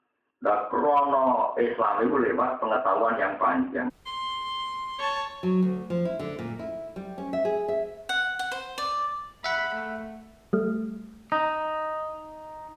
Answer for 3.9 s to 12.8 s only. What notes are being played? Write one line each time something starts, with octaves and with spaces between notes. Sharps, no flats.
C6
C#5 A5
F#3
D2
F3
E4
D3
A#2
E4
G3
C#4
E5
G#4
E5
F#5
F#5
C5
D5
E5 F#5 B5
A3
G3 A3
D#4